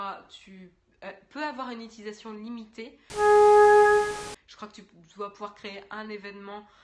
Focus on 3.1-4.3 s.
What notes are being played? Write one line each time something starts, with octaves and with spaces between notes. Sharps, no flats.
G#4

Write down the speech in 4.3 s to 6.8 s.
Je crois que tu dois pouvoir créer un événement